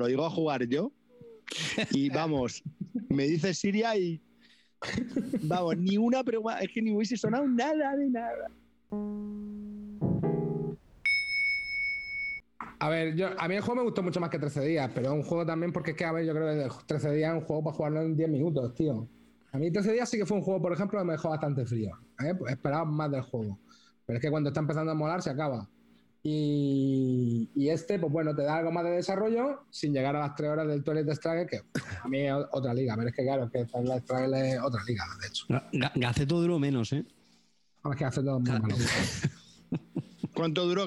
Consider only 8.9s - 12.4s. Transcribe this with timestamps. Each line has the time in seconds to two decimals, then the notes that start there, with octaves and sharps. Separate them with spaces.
8.92 G#3
10.01 D2 A2 C#3 E3 F3 G3
10.23 D3 E3 A#3 G4 G#4
11.06 C#7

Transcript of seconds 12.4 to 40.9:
A ver, yo, a mí el juego me gustó mucho más que 13 días, pero es un juego también porque es que, a ver, yo creo que 13 días es un juego para jugarlo en 10 minutos, tío. A mí 13 días sí que fue un juego, por ejemplo, que me dejó bastante frío. ¿eh? Pues esperaba más del juego. Pero es que cuando está empezando a molar se acaba. Y, y este, pues bueno, te da algo más de desarrollo sin llegar a las 3 horas del Toilet Struggle, que a mí es otra liga. Pero es que claro, es que el Toilet Struggle es otra liga, de hecho. Ga- Gaceto duró menos, ¿eh? Ahora es que hace todo muy malo. ¿Cuánto duró?